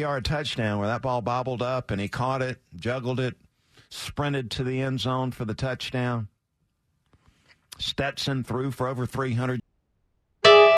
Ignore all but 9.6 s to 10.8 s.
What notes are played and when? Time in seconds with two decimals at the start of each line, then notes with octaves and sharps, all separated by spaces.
10.44 G#4 D5 E5